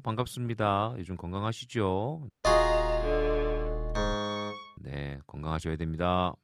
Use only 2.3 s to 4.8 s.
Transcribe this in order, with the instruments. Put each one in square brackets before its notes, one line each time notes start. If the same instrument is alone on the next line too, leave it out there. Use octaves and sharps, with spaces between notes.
[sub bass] D#1 [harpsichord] F4 F#4 G#4 [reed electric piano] D#5 [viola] A#5
[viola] D3
[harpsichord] G#2 [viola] C#6